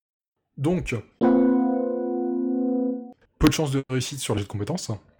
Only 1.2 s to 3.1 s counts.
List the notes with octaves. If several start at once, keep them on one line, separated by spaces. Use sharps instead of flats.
A#3 C4 F4 B4 C5 F#5